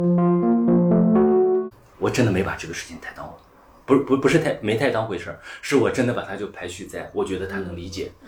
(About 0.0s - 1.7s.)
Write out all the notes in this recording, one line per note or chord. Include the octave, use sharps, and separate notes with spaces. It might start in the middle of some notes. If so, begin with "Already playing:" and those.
Already playing: F3
F4
A#3
F3
A3
F#4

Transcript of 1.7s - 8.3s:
我真的没把这个事情太当，不是不不是太没太当回事儿，是我真的把它就排序在我觉得他能理解